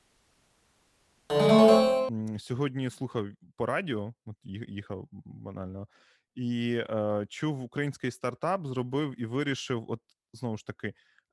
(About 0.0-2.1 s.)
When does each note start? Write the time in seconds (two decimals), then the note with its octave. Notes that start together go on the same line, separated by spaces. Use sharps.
1.30 D3
1.40 G#3
1.49 A3
1.59 C#4
1.68 C4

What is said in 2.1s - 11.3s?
сьогодні слухав по радіо, от їхав банально, і е, чув український стартап, зробив і вирішив, от знову ж таки,